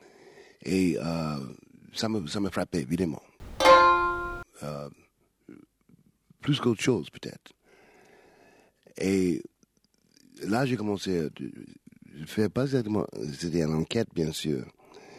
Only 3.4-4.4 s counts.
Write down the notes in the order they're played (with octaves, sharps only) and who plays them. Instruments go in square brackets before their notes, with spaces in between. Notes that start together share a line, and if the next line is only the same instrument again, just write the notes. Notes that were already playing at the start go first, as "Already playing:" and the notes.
[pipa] G4
F3 F4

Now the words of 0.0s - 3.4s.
Et euh, ça me, ça me frappait, évidemment.